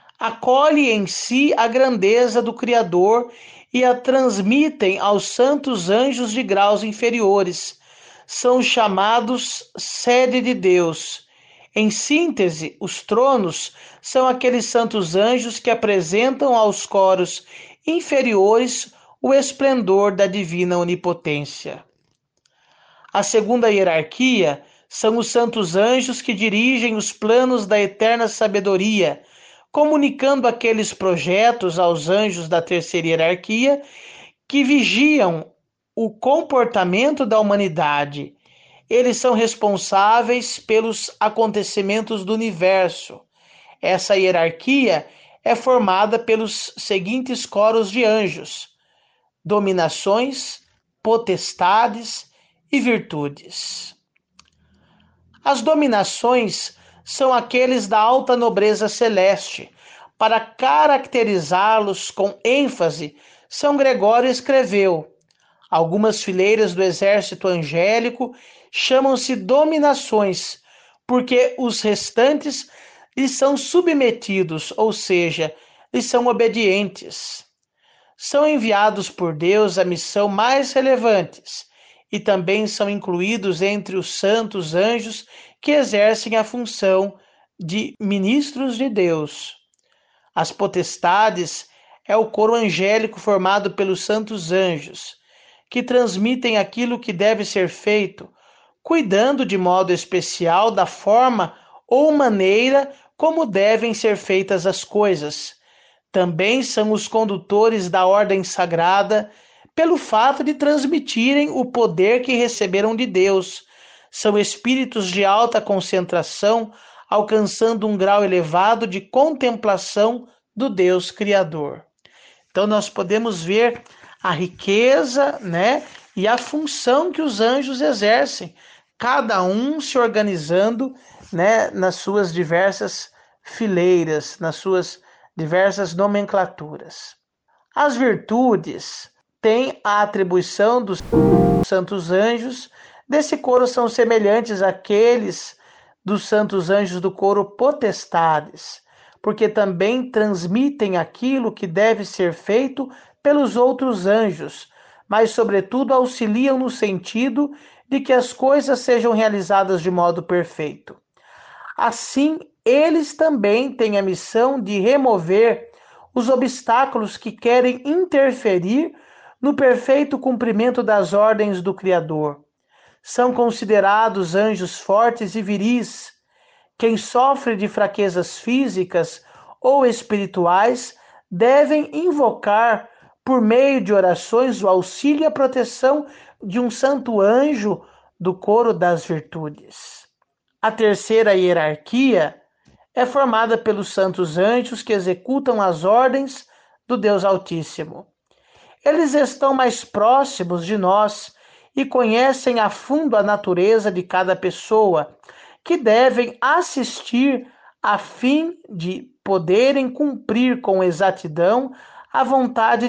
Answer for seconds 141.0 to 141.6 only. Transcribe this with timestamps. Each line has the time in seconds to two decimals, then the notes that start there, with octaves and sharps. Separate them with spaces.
141.12 C2 C3 D#3 A#3 A#4
141.24 G4
141.32 F3 F4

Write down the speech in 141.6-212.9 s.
santos anjos. Desse coro são semelhantes àqueles dos santos anjos do coro potestades, porque também transmitem aquilo que deve ser feito pelos outros anjos, mas, sobretudo, auxiliam no sentido de que as coisas sejam realizadas de modo perfeito. Assim, eles também têm a missão de remover os obstáculos que querem interferir no perfeito cumprimento das ordens do Criador. São considerados anjos fortes e viris. Quem sofre de fraquezas físicas ou espirituais devem invocar, por meio de orações, o auxílio e a proteção de um santo anjo do coro das virtudes. A terceira hierarquia é formada pelos santos anjos que executam as ordens do Deus Altíssimo. Eles estão mais próximos de nós e conhecem a fundo a natureza de cada pessoa, que devem assistir a fim de poderem cumprir com exatidão a vontade